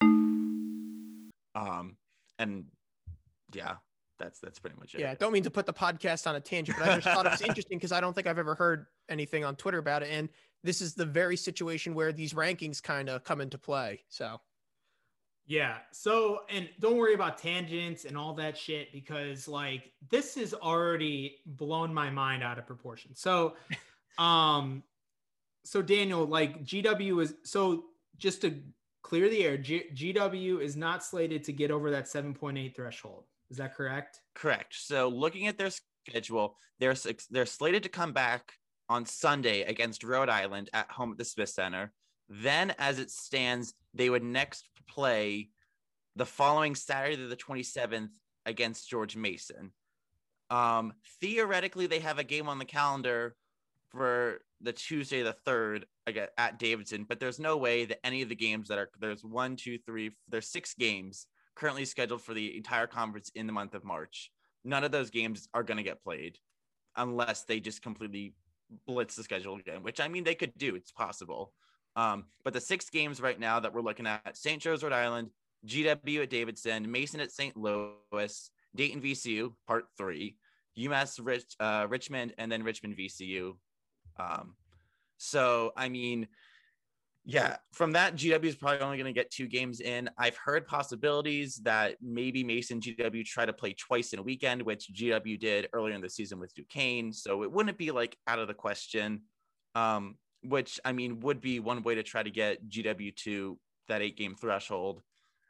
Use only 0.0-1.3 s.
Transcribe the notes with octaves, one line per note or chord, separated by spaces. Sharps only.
A3 D#4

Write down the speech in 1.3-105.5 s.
Um, and yeah, that's that's pretty much it. Yeah, don't mean to put the podcast on a tangent, but I just thought it was interesting because I don't think I've ever heard anything on Twitter about it. And this is the very situation where these rankings kind of come into play. So Yeah. So, and don't worry about tangents and all that shit because like this has already blown my mind out of proportion. So, um, so Daniel, like GW is so just to clear the air, G- GW is not slated to get over that 7.8 threshold. Is that correct? Correct. So looking at their schedule, they're they're slated to come back on Sunday against Rhode Island at home at the Smith Center. Then, as it stands, they would next play the following Saturday, the 27th, against George Mason. Um, theoretically, they have a game on the calendar for the Tuesday, the third, again at Davidson, but there's no way that any of the games that are there's one, two, three, there's six games currently scheduled for the entire conference in the month of March. None of those games are going to get played unless they just completely blitz the schedule again, which I mean they could do. It's possible. Um, but the six games right now that we're looking at St. Joe's, Rhode Island, GW at Davidson, Mason at St. Louis, Dayton VCU, part three, UMass Rich, uh, Richmond, and then Richmond VCU. Um, so, I mean, yeah, from that, GW is probably only going to get two games in. I've heard possibilities that maybe Mason GW try to play twice in a weekend, which GW did earlier in the season with Duquesne. So it wouldn't be like out of the question. Um, which I mean would be one way to try to get GW to that eight game threshold.